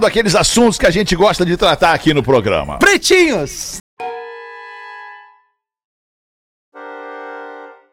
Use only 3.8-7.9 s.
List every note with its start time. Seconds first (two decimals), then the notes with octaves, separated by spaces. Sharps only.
4.00 G#4 A#4 F#5 G#5 A5 B5
6.75 D4 G4 A#4 C5 F#5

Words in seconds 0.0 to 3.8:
aqueles assuntos que a gente gosta de tratar aqui no programa. Pretinhos,